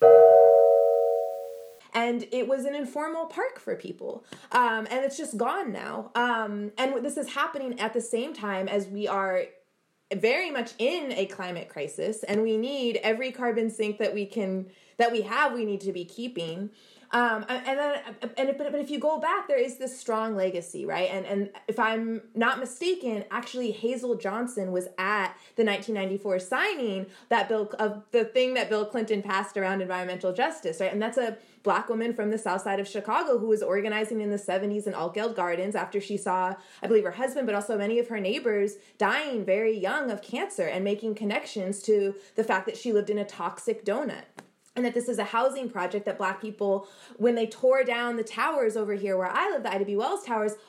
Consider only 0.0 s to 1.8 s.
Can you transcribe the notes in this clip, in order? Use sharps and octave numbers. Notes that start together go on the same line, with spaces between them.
A#4 C#5 E5 F#5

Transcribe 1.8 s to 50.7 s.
And it was an informal park for people. Um, and it's just gone now. Um, and this is happening at the same time as we are very much in a climate crisis and we need every carbon sink that we can that we have we need to be keeping um, and then and but, but if you go back there is this strong legacy right? And and if i'm not mistaken actually hazel johnson was at the 1994 signing that bill of the thing that bill clinton passed around environmental justice right? And that's a black woman from the south side of Chicago who was organizing in the 70s in Altgeld Gardens after she saw, I believe, her husband, but also many of her neighbors dying very young of cancer and making connections to the fact that she lived in a toxic donut and that this is a housing project that black people when they tore down the towers over here where i live the ida b wells towers